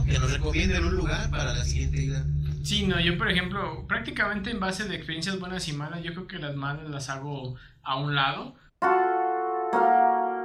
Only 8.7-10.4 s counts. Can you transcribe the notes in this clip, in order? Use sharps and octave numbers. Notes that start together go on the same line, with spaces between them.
F4 F#4 A4
A#3 F#4 F5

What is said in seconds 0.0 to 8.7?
Que nos recomienden un lugar para la siguiente ida. Sí, no, yo por ejemplo, prácticamente en base de experiencias buenas y malas, yo creo que las malas las hago a un lado,